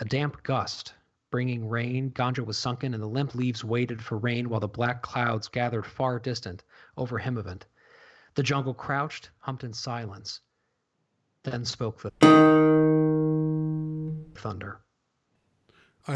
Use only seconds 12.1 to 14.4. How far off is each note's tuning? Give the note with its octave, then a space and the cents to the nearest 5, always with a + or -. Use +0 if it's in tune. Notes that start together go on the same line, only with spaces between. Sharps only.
D#3 +5